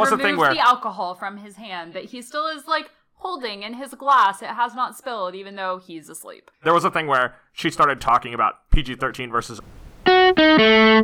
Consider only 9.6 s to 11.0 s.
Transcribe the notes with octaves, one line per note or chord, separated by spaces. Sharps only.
F#4
D#4
A3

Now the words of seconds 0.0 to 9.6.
was a thing removes where- the alcohol from his hand that he still is like holding in his glass. It has not spilled, even though he's asleep. There was a thing where she started talking about PG 13 versus